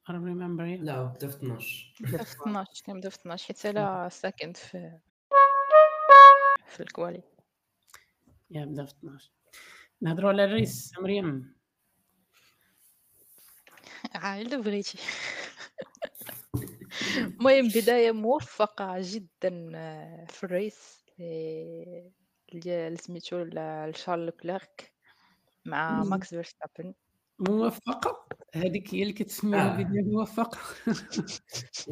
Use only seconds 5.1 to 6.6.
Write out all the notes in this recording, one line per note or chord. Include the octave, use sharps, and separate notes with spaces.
C#5
D#5
C#5